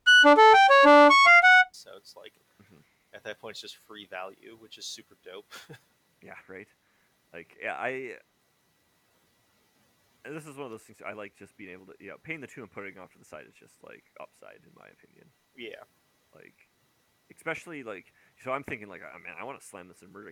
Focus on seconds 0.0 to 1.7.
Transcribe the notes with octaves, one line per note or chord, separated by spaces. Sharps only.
F#6
D4
A4
G5
C#5
D4
C#6
F5
F#5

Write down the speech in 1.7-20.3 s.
So it's like Mhm. at that point it's just free value, which is super dope. Yeah, right. Like, yeah, I. This is one of those things I like just being able to, you know, paying the two and putting it off to the side is just like upside in my opinion. yeah. Like, especially like, so I'm thinking like, oh man, I want to slam this in murder